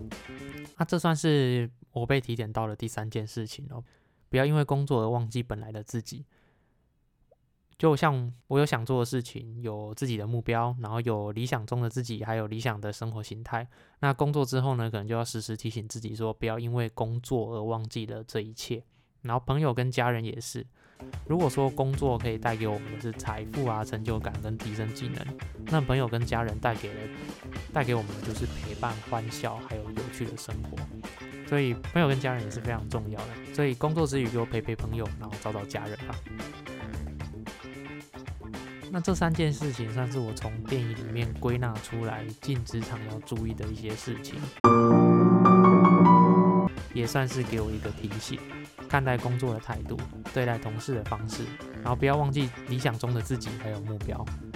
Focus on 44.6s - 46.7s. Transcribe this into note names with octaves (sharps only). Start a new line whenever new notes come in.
A#2 D6
A#1
F#3
F#3 D6
C#6
A#1
C#6
A#1
B5
F#3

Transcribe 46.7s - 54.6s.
也算是给我一个提醒：看待工作的态度，对待同事的方式，然后不要忘记理想中的自己还有目标，